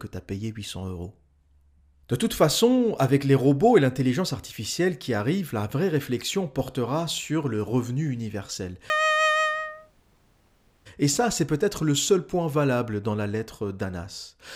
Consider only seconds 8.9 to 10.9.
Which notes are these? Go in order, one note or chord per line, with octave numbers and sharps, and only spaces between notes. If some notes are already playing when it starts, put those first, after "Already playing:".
Already playing: D#5